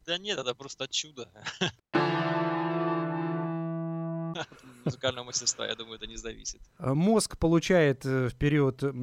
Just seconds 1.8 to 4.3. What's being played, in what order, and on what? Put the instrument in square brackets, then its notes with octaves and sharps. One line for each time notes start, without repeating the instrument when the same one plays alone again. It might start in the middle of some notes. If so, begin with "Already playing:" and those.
[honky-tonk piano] D3 F3 [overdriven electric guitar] E3 G#5